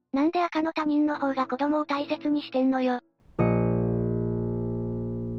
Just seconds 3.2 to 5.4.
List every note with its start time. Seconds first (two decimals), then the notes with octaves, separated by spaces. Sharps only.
3.39 A#1 D#5 C#7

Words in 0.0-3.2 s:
なんで赤の他人の方が子供を大切にしてんのよ。